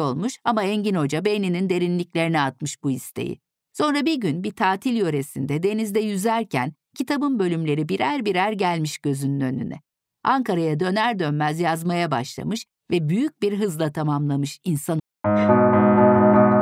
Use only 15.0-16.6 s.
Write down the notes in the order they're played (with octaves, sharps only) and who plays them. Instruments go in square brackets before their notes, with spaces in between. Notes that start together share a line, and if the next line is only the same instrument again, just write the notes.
[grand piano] G#2
B2
G#2
B2
G#2
B2